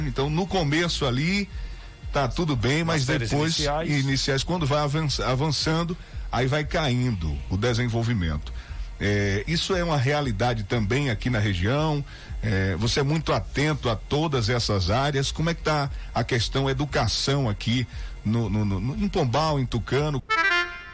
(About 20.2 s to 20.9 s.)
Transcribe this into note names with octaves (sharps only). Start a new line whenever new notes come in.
A4
E4
G4
F4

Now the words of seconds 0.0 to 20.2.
Então, no começo ali tá tudo bem, mas depois iniciais. iniciais quando vai avança- avançando, aí vai caindo o desenvolvimento. É, isso é uma realidade também aqui na região. É, você é muito atento a todas essas áreas. Como é que está a questão educação aqui no, no, no, no- em Pombal, em Tucano?